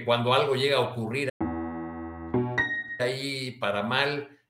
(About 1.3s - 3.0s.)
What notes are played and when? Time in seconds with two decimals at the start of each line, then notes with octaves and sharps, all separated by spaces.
1.41 E2
2.34 B2
2.58 A#6